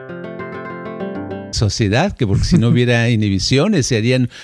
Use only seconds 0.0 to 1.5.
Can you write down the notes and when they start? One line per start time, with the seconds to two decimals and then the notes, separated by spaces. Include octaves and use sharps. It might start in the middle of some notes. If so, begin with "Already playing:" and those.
Already playing: C3 D5
0.09 F3
0.24 A3
0.39 C3 C5
0.52 C3 A4
0.65 F3 C5
0.85 A3
1.00 G3
1.15 G2
1.31 G3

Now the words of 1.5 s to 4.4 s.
sociedad, que porque si no hubiera inhibiciones se harían